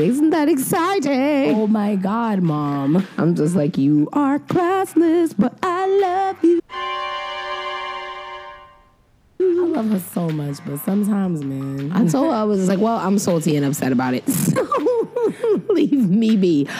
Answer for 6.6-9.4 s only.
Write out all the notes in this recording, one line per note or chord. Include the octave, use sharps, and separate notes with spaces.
F#4 C#5 D5 G5 A#5 C6